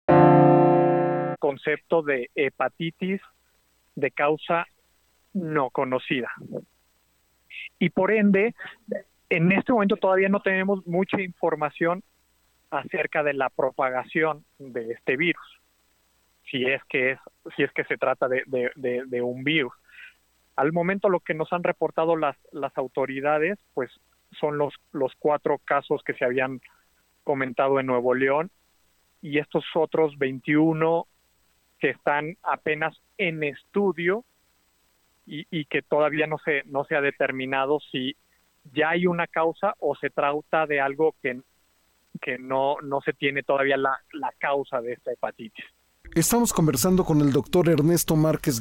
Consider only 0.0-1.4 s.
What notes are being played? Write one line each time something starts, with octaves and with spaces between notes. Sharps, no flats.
D3 F3 C4 F4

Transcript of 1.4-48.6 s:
concepto de hepatitis de causa no conocida. Y por ende, en este momento todavía no tenemos mucha información acerca de la propagación de este virus, si es que es, si es que se trata de, de, un virus. Al momento lo que nos han reportado las, las autoridades, pues son los, los cuatro casos que se habían comentado en Nuevo León y estos otros 21 que están apenas en estudio y, que todavía no se no se ha determinado si ya hay una causa o se trata de algo que, que no, no se tiene todavía la, la causa de esta hepatitis. Estamos conversando con el doctor Ernesto Márquez